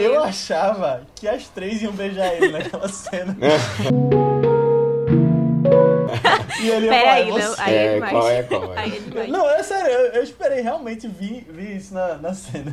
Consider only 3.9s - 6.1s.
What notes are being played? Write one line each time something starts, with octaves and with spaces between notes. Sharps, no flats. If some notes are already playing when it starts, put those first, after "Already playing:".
Already playing: C#3 G#3 B3
G#4
A#4
C#3 E3 A#3 E4
C#5
B4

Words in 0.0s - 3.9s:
eu achava que as três iam beijar ele naquela cena.